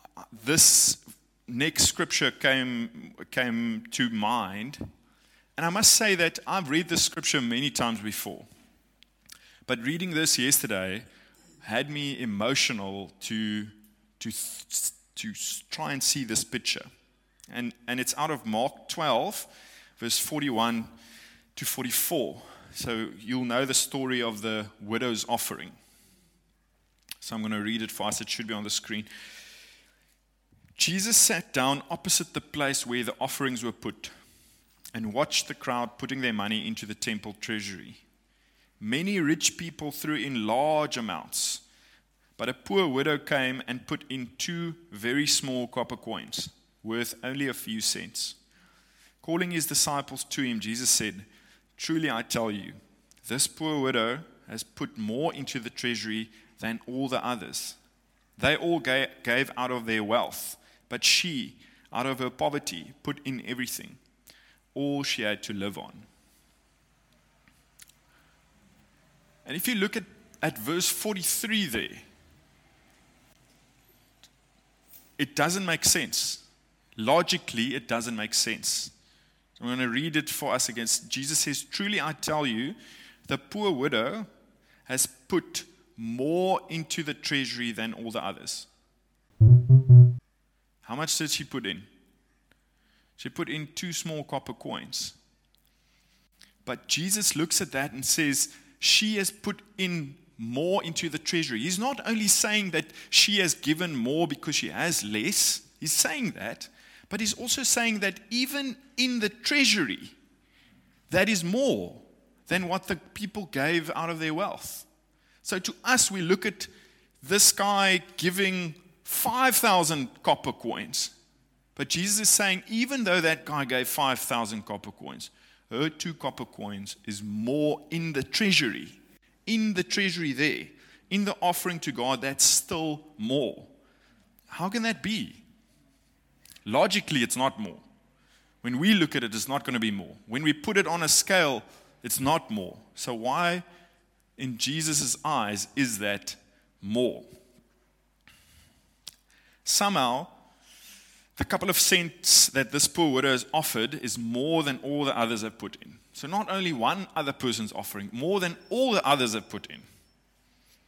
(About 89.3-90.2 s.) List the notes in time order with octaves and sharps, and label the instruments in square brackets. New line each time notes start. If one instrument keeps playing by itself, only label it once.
[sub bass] A2
B2
C3
B2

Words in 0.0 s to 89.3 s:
this next scripture came, came to mind. And I must say that I've read this scripture many times before. But reading this yesterday had me emotional to, to, to try and see this picture. And, and it's out of Mark 12, verse 41 to 44. So you'll know the story of the widow's offering. So I'm going to read it for us. It should be on the screen. Jesus sat down opposite the place where the offerings were put and watched the crowd putting their money into the temple treasury. Many rich people threw in large amounts, but a poor widow came and put in two very small copper coins worth only a few cents. Calling his disciples to him, Jesus said, Truly I tell you, this poor widow has put more into the treasury than all the others. They all gave out of their wealth, but she, out of her poverty, put in everything, all she had to live on. And if you look at, at verse 43 there, it doesn't make sense. Logically, it doesn't make sense. I'm going to read it for us again. Jesus says, Truly I tell you, the poor widow has put more into the treasury than all the others.